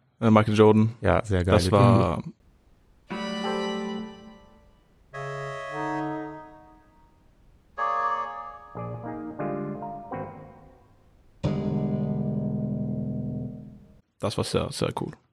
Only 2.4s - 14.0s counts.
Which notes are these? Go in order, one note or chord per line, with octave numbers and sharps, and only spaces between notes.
A2 F#3 G3 D5 B5
G4 A4 C5
C#3 C#5 D#5 E5
D3 D#4
A#3 G#4 C#5 D5
A#1 G#4 D5
A#3 D#4 G#4
D3 G3 G#3 F4
F5 A#5
G#1 A#3 C4 F#4 B4
E1 D3 G3 G#3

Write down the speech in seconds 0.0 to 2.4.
äh, Michael Jordan. Ja, sehr geil. Das war,